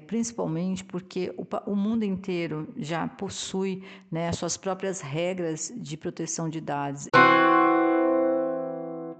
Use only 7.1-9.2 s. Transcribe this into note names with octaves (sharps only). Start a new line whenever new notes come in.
E3 C4 F#4